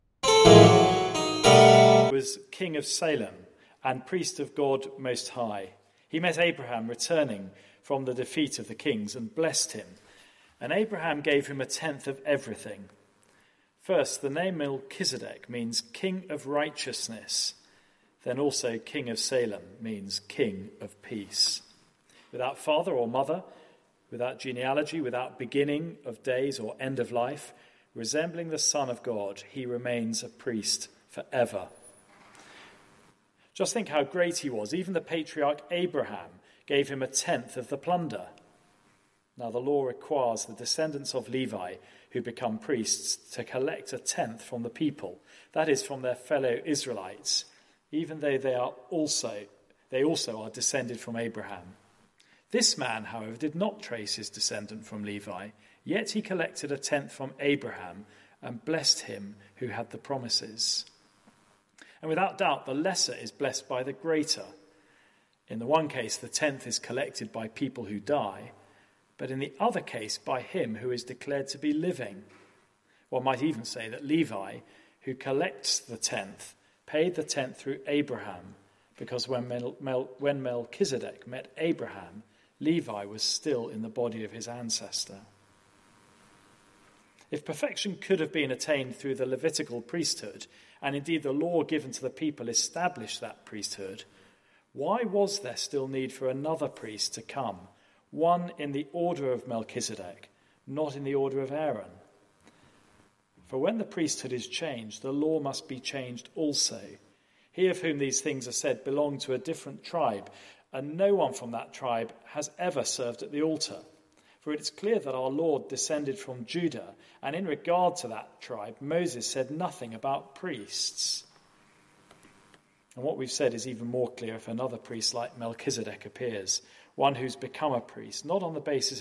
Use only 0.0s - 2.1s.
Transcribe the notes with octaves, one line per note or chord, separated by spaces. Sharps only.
C4 A4
A2 E3 F3 G#3 A#3
F#3
D#4
B2 G3 A3 B3 A#4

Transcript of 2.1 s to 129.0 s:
was king of Salem and priest of God Most High. He met Abraham returning from the defeat of the kings and blessed him. And Abraham gave him a tenth of everything. First, the name Melchizedek means king of righteousness. Then also, king of Salem means king of peace. Without father or mother, without genealogy, without beginning of days or end of life, resembling the Son of God, he remains a priest forever. Just think how great he was. Even the patriarch Abraham gave him a tenth of the plunder. Now, the law requires the descendants of Levi who become priests to collect a tenth from the people, that is, from their fellow Israelites, even though they are also they also are descended from Abraham. This man, however, did not trace his descendant from Levi, yet he collected a tenth from Abraham and blessed him who had the promises. And without doubt, the lesser is blessed by the greater. In the one case, the tenth is collected by people who die, but in the other case, by him who is declared to be living. One might even say that Levi, who collects the tenth, paid the tenth through Abraham, because when, Mel- Mel- when Melchizedek met Abraham, Levi was still in the body of his ancestor. If perfection could have been attained through the Levitical priesthood, and indeed the law given to the people established that priesthood, why was there still need for another priest to come, one in the order of Melchizedek, not in the order of Aaron? For when the priesthood is changed, the law must be changed also. He of whom these things are said belonged to a different tribe, and no one from that tribe has ever served at the altar. For it's clear that our Lord descended from Judah, and in regard to that tribe, Moses said nothing about priests. And what we've said is even more clear if another priest like Melchizedek appears, one who's become a priest, not on the basis